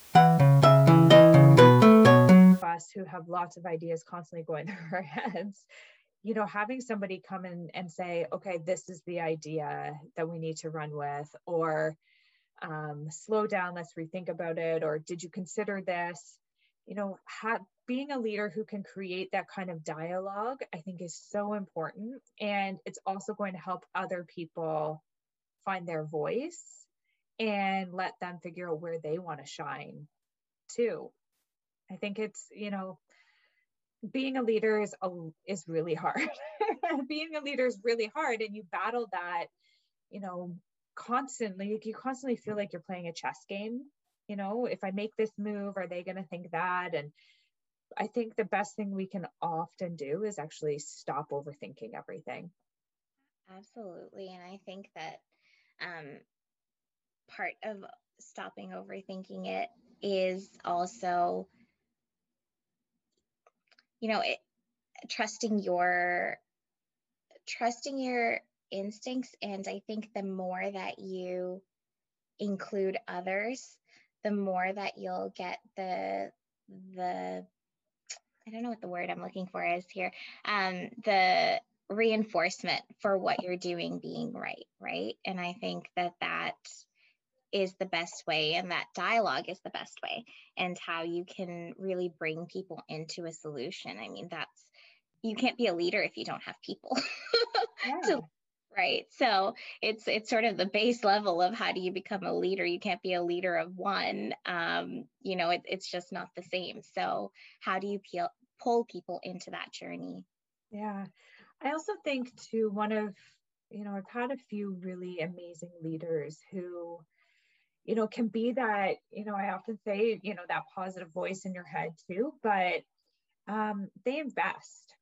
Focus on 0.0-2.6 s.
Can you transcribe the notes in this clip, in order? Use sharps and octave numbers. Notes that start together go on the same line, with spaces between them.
E3 F#5
C#3
C#3 E5
E3
E3 D#5
C#3
B2 B4
A3
B2 C#5
F#3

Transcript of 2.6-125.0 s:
us who have lots of ideas constantly going through our heads you know having somebody come in and say okay this is the idea that we need to run with or um, slow down let's rethink about it or did you consider this? You know ha- being a leader who can create that kind of dialogue i think is so important and it's also going to help other people find their voice and let them figure out where they want to shine too i think it's you know being a leader is a, is really hard. being a leader is really hard, and you battle that, you know, constantly. You constantly feel like you're playing a chess game. You know, if I make this move, are they going to think that? And I think the best thing we can often do is actually stop overthinking everything. Absolutely, and I think that um, part of stopping overthinking it is also you know it, trusting your trusting your instincts and i think the more that you include others the more that you'll get the the i don't know what the word i'm looking for is here um the reinforcement for what you're doing being right right? And i think that that is the best way and that dialogue is the best way and how you can really bring people into a solution. I mean that's you can't be a leader if you don't have people. Yeah. so, right. So it's it's sort of the base level of how do you become a leader? You can't be a leader of one. Um, you know it, it's just not the same. So how do you peel, pull people into that journey? Yeah. I also think too one of you know i've had a few really amazing leaders who you know, can be that, you know, I often say, you know, that positive voice in your head too, but um, they invest,